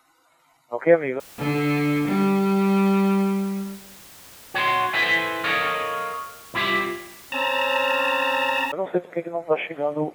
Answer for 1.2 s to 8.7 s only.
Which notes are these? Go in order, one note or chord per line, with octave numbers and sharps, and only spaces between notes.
D3
G3
F#4 C#5 F#5 A#5 C6
E4 A4 B4 C5 E5 G#5
A4 A#4 C#5 D#5 F5
C2 E4 F4 G4 E5
C4 C#4 A5 A#5